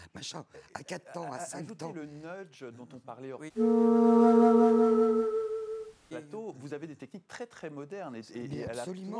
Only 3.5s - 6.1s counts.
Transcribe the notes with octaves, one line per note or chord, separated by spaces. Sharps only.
A#3 A4